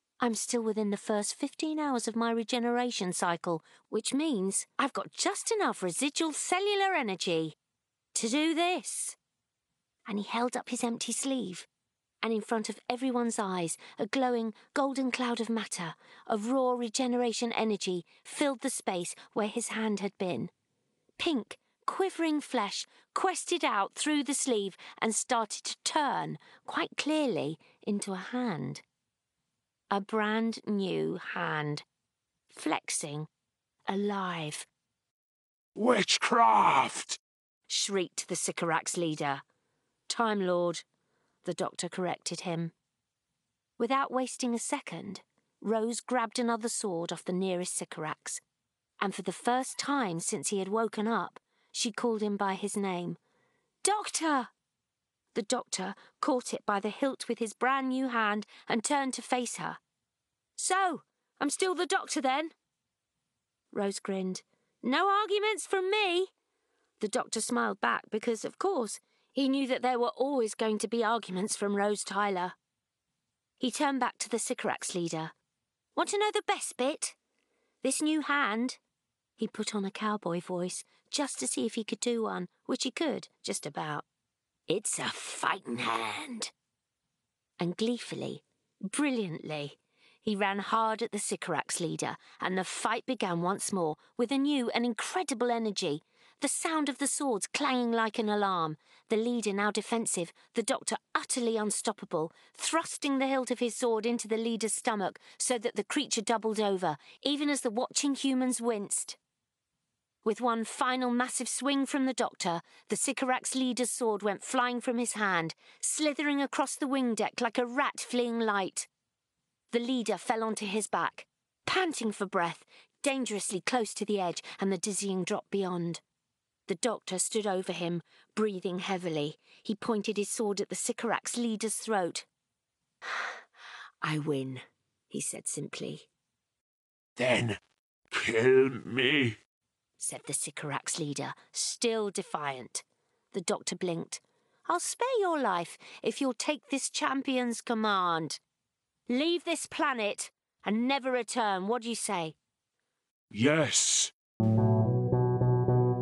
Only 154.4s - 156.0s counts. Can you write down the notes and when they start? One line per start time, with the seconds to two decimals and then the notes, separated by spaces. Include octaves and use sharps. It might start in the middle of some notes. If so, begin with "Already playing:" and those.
Already playing: A2 F#3
154.58 B2
154.85 B2
155.12 B2
155.41 B2
155.68 B2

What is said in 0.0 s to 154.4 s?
I'm still within the first 15 hours of my regeneration cycle, which means I've got just enough residual cellular energy to do this. And he held up his empty sleeve. And in front of everyone's eyes, a glowing golden cloud of matter, of raw regeneration energy, filled the space where his hand had been. Pink, quivering flesh quested out through the sleeve and started to turn, quite clearly, into a hand a brand new hand, flexing, alive. Witchcraft! shrieked the Sycorax leader. Time Lord, the doctor corrected him. Without wasting a second, Rose grabbed another sword off the nearest Sycorax, and for the first time since he had woken up, she called him by his name. Doctor! The doctor caught it by the hilt with his brand new hand and turned to face her. So, I'm still the doctor then? Rose grinned. No arguments from me. The doctor smiled back because, of course, he knew that there were always going to be arguments from Rose Tyler. He turned back to the Sycorax leader. Want to know the best bit? This new hand. He put on a cowboy voice just to see if he could do one, which he could, just about. It's a fighting hand. And gleefully, brilliantly, he ran hard at the Sycorax leader, and the fight began once more with a new and incredible energy. The sound of the swords clanging like an alarm, the leader now defensive, the doctor utterly unstoppable, thrusting the hilt of his sword into the leader's stomach so that the creature doubled over, even as the watching humans winced. With one final massive swing from the doctor, the Sycorax leader's sword went flying from his hand, slithering across the wing deck like a rat fleeing light. The leader fell onto his back, panting for breath, dangerously close to the edge and the dizzying drop beyond. The doctor stood over him, breathing heavily. He pointed his sword at the Sycorax leader's throat. I win, he said simply. Then kill me said the Sycorax leader, still defiant. The doctor blinked. I'll spare your life if you'll take this champion's command. Leave this planet and never return. What do you say? Yes,